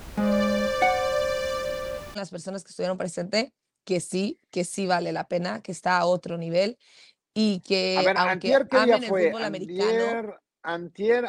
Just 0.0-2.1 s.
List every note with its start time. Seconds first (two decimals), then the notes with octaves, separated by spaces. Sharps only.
0.17 G#3 C5 D5
0.82 F#5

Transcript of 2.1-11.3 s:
las personas que estuvieron presentes que sí, que sí vale la pena, que está a otro nivel y que a ver, aunque antier, amen el fútbol americano. Antier,